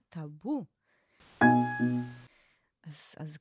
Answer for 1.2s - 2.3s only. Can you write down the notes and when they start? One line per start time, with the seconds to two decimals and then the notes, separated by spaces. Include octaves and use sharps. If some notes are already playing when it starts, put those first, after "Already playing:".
1.41 B2 G#5 G#6
1.80 B2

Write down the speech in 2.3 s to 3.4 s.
אז, אז